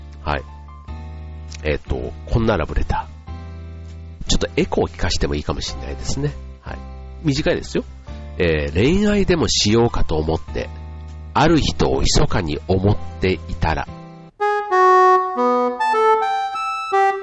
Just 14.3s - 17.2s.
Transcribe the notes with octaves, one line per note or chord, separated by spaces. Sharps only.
G#4
F#4
B3
A5
A4
G5
E6
G4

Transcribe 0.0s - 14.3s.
はい。えっ、ー、と、こんなラブレター。ちょっとエコーを聞かしてもいいかもしれないですね。はい。短いですよ。えー、恋愛でもしようかと思って、ある人を密かに思っていたら、